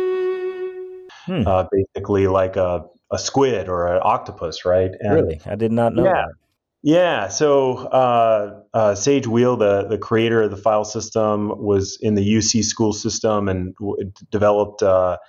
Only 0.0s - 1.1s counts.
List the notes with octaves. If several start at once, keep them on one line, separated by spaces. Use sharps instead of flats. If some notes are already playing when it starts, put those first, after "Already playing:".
Already playing: F#4